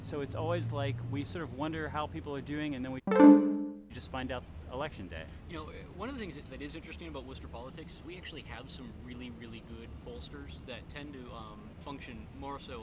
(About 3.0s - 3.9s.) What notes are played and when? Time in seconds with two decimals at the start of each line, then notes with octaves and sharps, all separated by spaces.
3.07 G3
3.11 A4
3.16 C5
3.20 D4
3.24 G#3